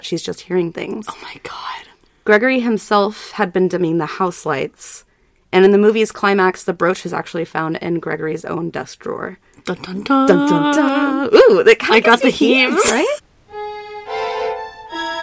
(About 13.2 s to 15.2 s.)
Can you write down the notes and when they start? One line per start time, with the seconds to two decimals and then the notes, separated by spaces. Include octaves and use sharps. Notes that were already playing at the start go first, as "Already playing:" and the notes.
13.49 G#4
14.07 A4 B4 C5 F5 G5 A5
14.55 A5
14.90 E4 A#5 G#6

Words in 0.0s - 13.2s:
she's just hearing things. Oh my god. Gregory himself had been dimming the house lights, and in the movie's climax, the brooch is actually found in Gregory's own desk drawer. Dun dun dun. Dun, dun, dun. Ooh, that kind I of got the you heaves. right?